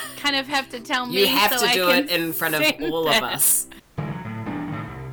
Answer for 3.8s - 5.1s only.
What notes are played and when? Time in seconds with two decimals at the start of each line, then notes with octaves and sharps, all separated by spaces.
3.97 F1 D3 E3 G#3
4.11 F#3
4.25 A2
4.45 E1 E2 G3 D4
4.68 A2 D#3
4.87 C2